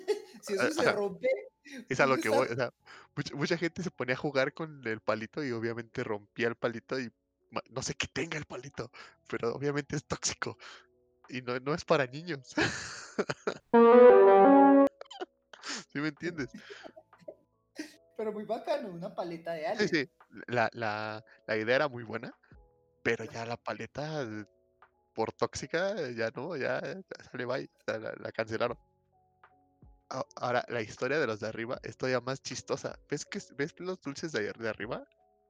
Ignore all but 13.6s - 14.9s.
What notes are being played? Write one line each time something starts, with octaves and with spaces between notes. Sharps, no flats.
A#3
B3
G3
G3
C#4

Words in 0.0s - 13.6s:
si eso se Ajá. rompe, Es a lo ¿Dónde que voy, o sea, mucha, mucha gente se ponía a jugar con el palito y obviamente rompía el palito y no sé qué tenga el palito, pero obviamente es tóxico y no, no es para niños.